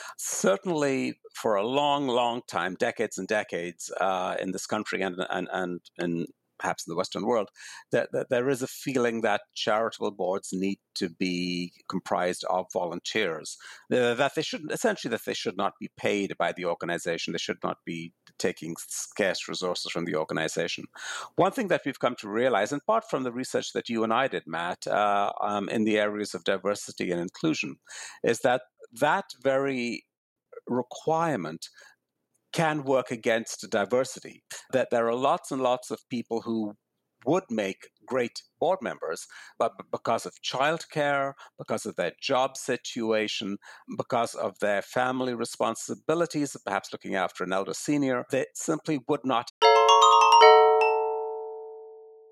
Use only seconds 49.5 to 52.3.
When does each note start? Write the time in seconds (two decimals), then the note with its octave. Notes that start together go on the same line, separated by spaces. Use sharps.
49.62 A4 C#5 F5 A#5
49.75 A5 C6
49.89 A#5 C#6
50.02 C6 D#6
50.11 A#5 C#6
50.21 A5 C6
50.32 A#5
50.41 A4 D#5 F#5
50.81 A5